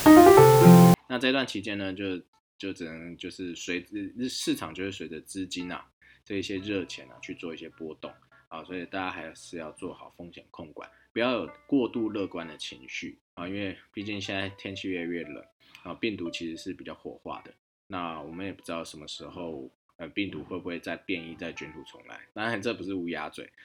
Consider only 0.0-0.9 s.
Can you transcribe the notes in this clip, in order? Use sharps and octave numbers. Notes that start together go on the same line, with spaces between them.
D#4
F4
G4
C3 A4
F3 C4 F4